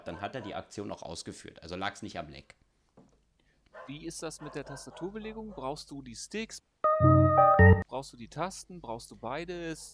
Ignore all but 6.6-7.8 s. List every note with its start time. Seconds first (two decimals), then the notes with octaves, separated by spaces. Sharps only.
6.84 D#5
7.00 F#2 C3 D#4
7.38 D5 G5
7.59 F#2 A4 A#5